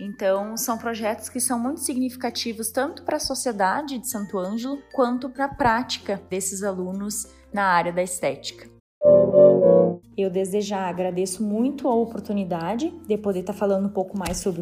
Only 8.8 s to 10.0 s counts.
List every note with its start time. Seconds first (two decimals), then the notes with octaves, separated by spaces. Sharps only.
9.03 E2 B2 G3 C5 D5
9.32 C#3 F#3 A#3 C5 D5
9.60 G#2 F3 A#3 B4 C#5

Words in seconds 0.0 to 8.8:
Então, são projetos que são muito significativos tanto para a sociedade de Santo Ângelo quanto para a prática desses alunos na área da estética.